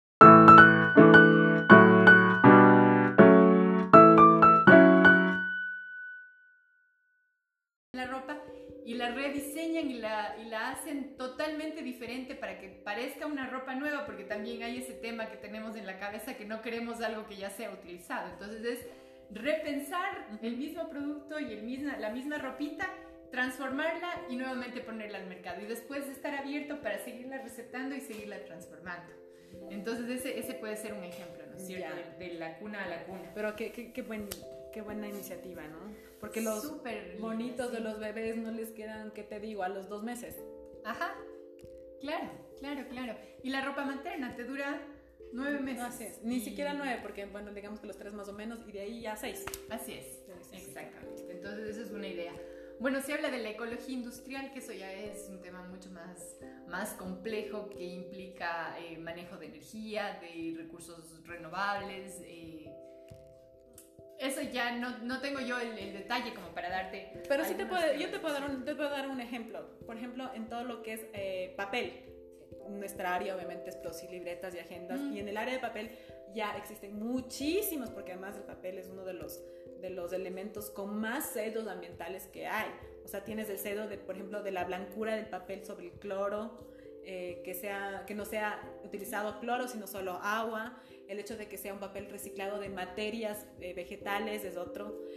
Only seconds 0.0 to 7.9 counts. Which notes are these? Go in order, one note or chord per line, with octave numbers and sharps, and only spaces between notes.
A2 E3 A3 E6
E6
F#6
E3 A3 D4
F#6
A2 F#3 A3 F#6
F#6
B2 G3 D4
F#3 A3 C#4
E3 A3 E4 E6
D6
E6
F#3 C#4 E4 F#6
F#6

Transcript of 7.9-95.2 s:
la ropa y la rediseñan y la, y la hacen totalmente diferente para que parezca una ropa nueva, porque también hay ese tema que tenemos en la cabeza que no queremos algo que ya sea utilizado. Entonces es repensar el mismo producto y el misma, la misma ropita, transformarla y nuevamente ponerla al mercado. Y después estar abierto para seguirla recetando y seguirla transformando. Entonces ese, ese puede ser un ejemplo, ¿no es cierto? De, la cuna a la cuna. Pero qué, qué, qué, buen, qué buena iniciativa, ¿no? Porque los Super bonitos de los bebés no les quedan, ¿qué te digo? A los dos meses. Ajá. Claro, claro, claro. Y la ropa materna te dura Nueve meses. así es. Ni siquiera nueve, porque, bueno, digamos que los tres más o menos, y de ahí ya seis. Así es, exactamente. Entonces, esa es una idea. Bueno, se habla de la ecología industrial, que eso ya es un tema mucho más, más complejo que implica eh, manejo de energía, de recursos renovables. Eh, eso ya no, no tengo yo el, detalle como para darte. Pero sí te puedo, yo te puedo, dar un, te puedo dar un ejemplo. Por ejemplo, en todo lo que es eh, papel. Nuestra área obviamente es producir libretas y agendas. Y en el área de papel ya existen muchísimos, porque además el papel es uno de los, de los elementos con más sellos ambientales que hay. O sea, tienes el sello, de, por ejemplo, de la blancura del papel sobre el cloro. Eh, que, sea, que no sea utilizado cloro, sino solo agua, el hecho de que sea un papel reciclado de materias eh, vegetales es otro,